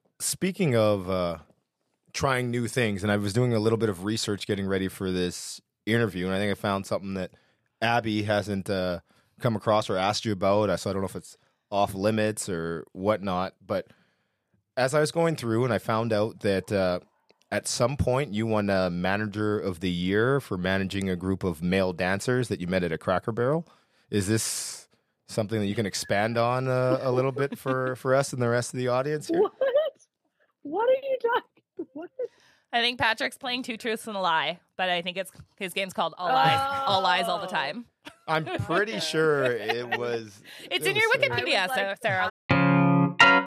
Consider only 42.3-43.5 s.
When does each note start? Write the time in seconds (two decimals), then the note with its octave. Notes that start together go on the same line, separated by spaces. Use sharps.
42.51 C#3 F3
43.20 F#3 C#4 B4 F5 A#5